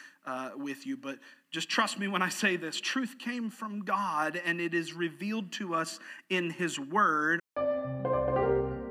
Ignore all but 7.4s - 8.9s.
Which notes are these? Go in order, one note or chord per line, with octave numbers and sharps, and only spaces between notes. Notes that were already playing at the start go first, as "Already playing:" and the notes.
C4 D5
C4
C3
G3
C5
C2 D5
C3 C5
G4
C2 A#4
C4
A#3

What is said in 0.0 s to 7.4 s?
uh, with you, but just trust me when I say this. Truth came from God, and it is revealed to us in His Word.